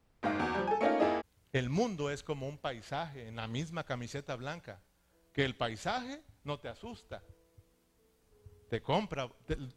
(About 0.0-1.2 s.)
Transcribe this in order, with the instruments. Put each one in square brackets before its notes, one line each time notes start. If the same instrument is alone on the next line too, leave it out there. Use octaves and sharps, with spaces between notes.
[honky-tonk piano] F#1 G#2 D#4 F5
E2 F#4
F3 G3
A4 G#5
A3 A#3 C#4 D#4 F4
F2 A#3 E4 G#4 D#5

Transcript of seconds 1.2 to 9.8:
el mundo es como un paisaje en la misma camiseta blanca, que el paisaje no te asusta. Te, compra,